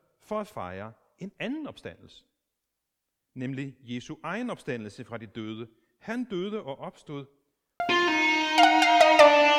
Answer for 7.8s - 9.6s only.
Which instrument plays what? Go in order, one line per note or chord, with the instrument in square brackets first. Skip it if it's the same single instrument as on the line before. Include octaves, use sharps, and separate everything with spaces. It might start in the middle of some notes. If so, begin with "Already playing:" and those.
Already playing: [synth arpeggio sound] F5
[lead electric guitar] F4
D#4
[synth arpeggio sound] F5
F#5
F5
D#5
[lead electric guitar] D4 [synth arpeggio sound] D5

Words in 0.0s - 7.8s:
for at fejre en anden opstandelse, nemlig Jesu egen opstandelse fra de døde. Han døde og opstod,